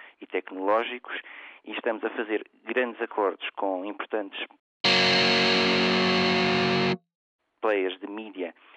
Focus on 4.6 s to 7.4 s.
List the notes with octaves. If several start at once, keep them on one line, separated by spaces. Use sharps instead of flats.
F#3 A#3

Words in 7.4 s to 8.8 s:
players de mídia